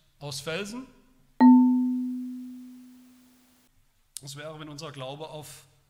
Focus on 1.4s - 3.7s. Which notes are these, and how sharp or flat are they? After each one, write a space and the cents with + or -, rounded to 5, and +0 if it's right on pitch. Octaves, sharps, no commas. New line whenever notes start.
B3 +30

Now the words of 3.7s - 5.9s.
Das wäre, wenn unser Glaube auf